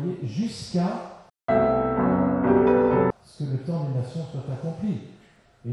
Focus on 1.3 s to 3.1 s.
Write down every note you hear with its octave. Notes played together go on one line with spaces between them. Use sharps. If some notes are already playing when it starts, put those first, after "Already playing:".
C2 B2 A3 C4 E5
F#1 F#2 F#3 B3
B1 B2 G3 C4 G4
A4
B4
C3 F#3 A4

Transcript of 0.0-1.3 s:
voyez, jusqu'à